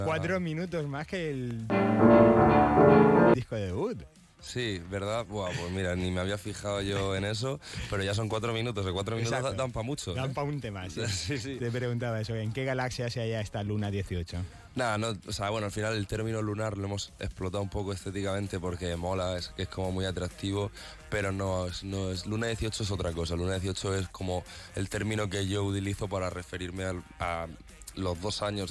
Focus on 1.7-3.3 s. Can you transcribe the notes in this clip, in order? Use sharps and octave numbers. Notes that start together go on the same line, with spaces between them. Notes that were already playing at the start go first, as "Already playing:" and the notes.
Already playing: A2 G3 D4
A#1 A#2 A3 E4
D2 D3 A3
D2 C#3 E3 A3 D4
F3 A#3 D4